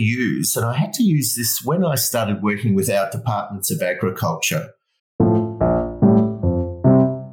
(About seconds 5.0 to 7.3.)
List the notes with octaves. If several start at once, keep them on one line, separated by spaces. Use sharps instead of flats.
A2 F3 A3
A#1
A2 G3
F2
C3 G3 C4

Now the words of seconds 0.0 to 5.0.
use, and I had to use this when I started working with our departments of agriculture.